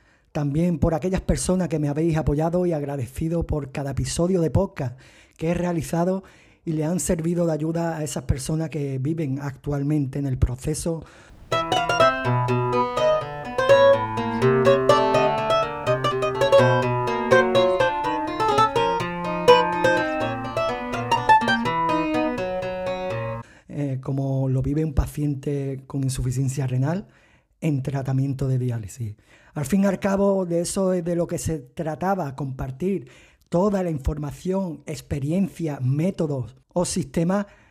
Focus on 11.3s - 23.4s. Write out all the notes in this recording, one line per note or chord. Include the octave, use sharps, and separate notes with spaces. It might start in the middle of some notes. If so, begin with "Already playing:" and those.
E3 E5
F#5
E3 F5
F5
C4 E5
B2
B2
B3
D3 D#5
D3
B3
C5
A2 C#5
A2
A#3
C3
C3 C#5
A3 D5
D3 D#5
D3
E5
A#3
C3 D#5
D5
C3
D#5
A3
C#5
C#5
B2 C5
B2
A#3
F#3 C5
F4 C#5
D4 C5
D#3 B4
F4
A4
C#4 G#4
A4
F3 A#4
F3
D#4
F3 B4
D#4
C5
C4
A#2 C#5
D4
E5
B3
A#2 F5
A#5
D4
A5
A#3
G5
E3
D#4
B3
F#3
F#3
C#4
A#2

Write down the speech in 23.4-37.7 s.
eh, como lo vive un paciente con insuficiencia renal en tratamiento de diálisis. Al fin y al cabo, de eso es de lo que se trataba, compartir toda la información, experiencia, métodos o sistemas